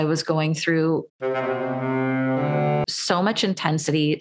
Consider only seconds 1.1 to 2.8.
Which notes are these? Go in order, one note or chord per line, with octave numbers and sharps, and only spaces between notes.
C3
C3
B2
C3
C3
D2 D3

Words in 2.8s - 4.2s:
so much intensity,